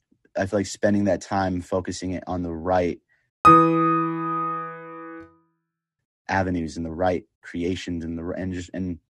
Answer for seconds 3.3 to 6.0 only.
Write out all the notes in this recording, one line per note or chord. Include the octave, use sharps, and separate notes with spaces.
E3 D#6